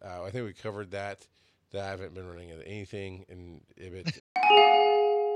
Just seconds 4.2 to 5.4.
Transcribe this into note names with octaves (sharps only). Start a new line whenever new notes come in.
F#5
G#5
G#4
F5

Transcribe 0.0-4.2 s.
Uh, I think we covered that. That I haven't been running into anything in Ibbott.